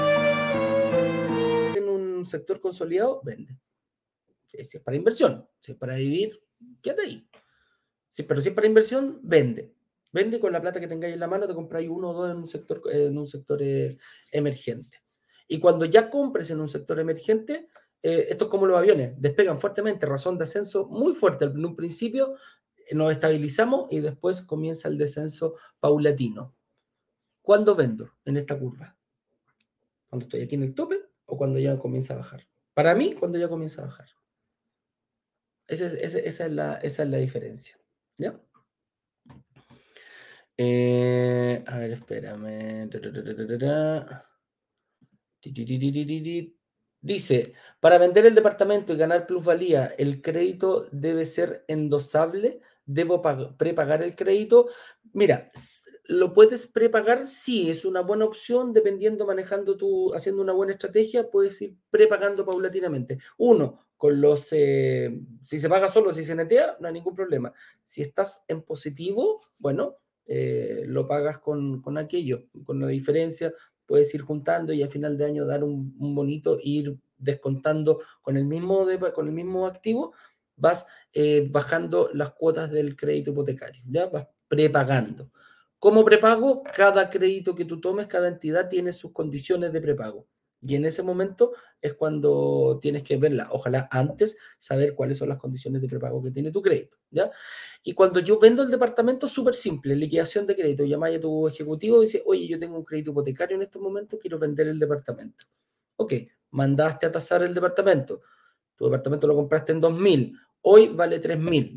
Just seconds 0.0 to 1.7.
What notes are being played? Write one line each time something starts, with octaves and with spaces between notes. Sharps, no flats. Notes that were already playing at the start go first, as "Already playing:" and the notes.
Already playing: G#2 D#3 D5
A#3
A2 C#5
E3 C5
A2 A#4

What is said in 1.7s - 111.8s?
en un sector consolidado, vende. Si es para inversión, si es para vivir, quédate ahí. pero si es para inversión, vende. Vende con la plata que tengáis en la mano, te compráis uno o dos en un sector, en un sector eh, emergente. Y cuando ya compres en un sector emergente, eh, esto es como los aviones, despegan fuertemente, razón de ascenso muy fuerte en un principio, nos estabilizamos y después comienza el descenso paulatino. ¿Cuándo vendo en esta curva? ¿Cuando estoy aquí en el tope o cuando ya comienza a bajar? Para mí, cuando ya comienza a bajar. Esa es, la, esa es la, diferencia. ¿Ya? Eh, a ver, espérame. Dice, para vender el departamento y ganar plusvalía, ¿el crédito debe ser endosable? ¿Debo prepagar el crédito? Mira, ¿lo puedes prepagar? Sí, es una buena opción, dependiendo, manejando tu, haciendo una buena estrategia, puedes ir prepagando paulatinamente. Uno, con los, eh, si se paga solo, si se netea, no hay ningún problema. Si estás en positivo, bueno, eh, lo pagas con, con, aquello, con la diferencia puedes ir juntando y a final de año dar un, bonito ir descontando con el mismo, con el mismo activo, vas eh, bajando las cuotas del crédito hipotecario, ya vas prepagando. ¿Cómo prepago? Cada crédito que tú tomes, cada entidad tiene sus condiciones de prepago. Y en ese momento es cuando tienes que verla. Ojalá antes saber cuáles son las condiciones de prepago que tiene tu crédito. ¿ya? Y cuando yo vendo el departamento, súper simple, liquidación de crédito. Llamáis a tu ejecutivo y dice, oye, yo tengo un crédito hipotecario en este momento, quiero vender el departamento. Ok, mandaste a tasar el departamento. Tu departamento lo compraste en 2.000. Hoy vale 3.000,